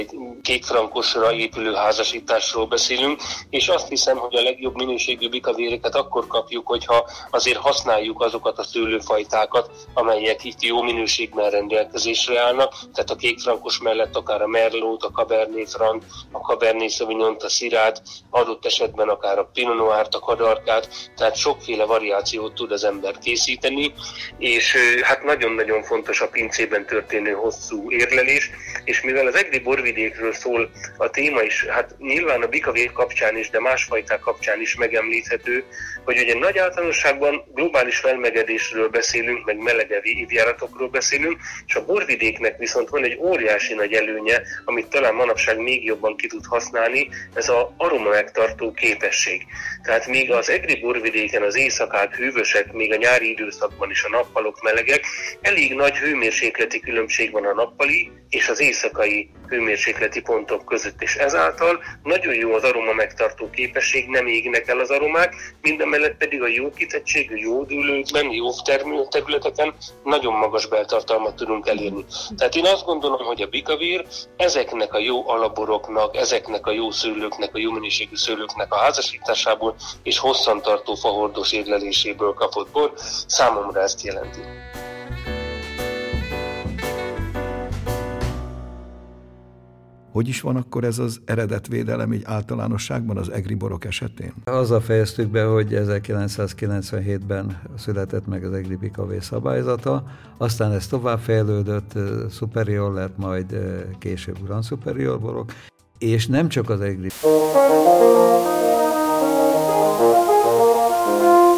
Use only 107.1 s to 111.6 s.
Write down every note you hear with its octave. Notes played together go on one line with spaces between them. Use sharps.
D#3
D#3
C#4
D#3
F3
A#3
F3
F3
D#4
A#3
D#4
D#4
D#3
C#4
D#3
D#3
G#4
G#3
A#2
F4
G#4
A#2
A#3
A#3
F4
G#2
F4